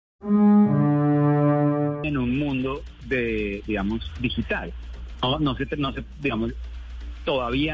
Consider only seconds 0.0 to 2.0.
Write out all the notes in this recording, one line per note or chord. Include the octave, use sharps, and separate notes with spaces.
G#3
D3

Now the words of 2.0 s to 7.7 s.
en un mundo de, digamos, digital. No, no se, no se, digamos, todavía